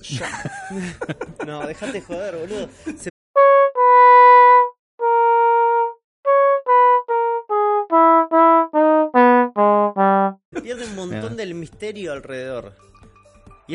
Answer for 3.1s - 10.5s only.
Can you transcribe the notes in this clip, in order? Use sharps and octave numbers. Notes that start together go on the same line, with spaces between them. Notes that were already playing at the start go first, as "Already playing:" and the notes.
C#5
B4
A#4
C#5
B4
A#4
G#4
E4
E4
D#4
B3
G#3
G3